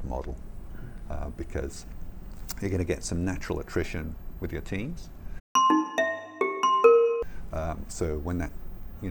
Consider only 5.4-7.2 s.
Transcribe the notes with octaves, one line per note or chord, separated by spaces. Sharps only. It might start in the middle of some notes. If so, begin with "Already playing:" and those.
C6
D#4
E5
G4
C6
A#4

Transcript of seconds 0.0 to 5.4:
model uh, because you're going to get some natural attrition with your teams.